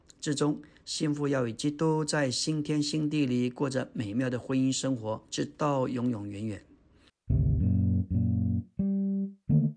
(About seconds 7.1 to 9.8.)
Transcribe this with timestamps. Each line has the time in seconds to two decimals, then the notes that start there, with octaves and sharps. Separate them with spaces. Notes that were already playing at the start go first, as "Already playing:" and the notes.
7.30 G#1 D2 C3
7.60 F#2 A#2
8.11 F#2 A#2
8.79 G3
9.49 D3 D#3 A3 A#3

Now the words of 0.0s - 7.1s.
至终，幸福要与基督在新天新地里过着美妙的婚姻生活，直到永永远远。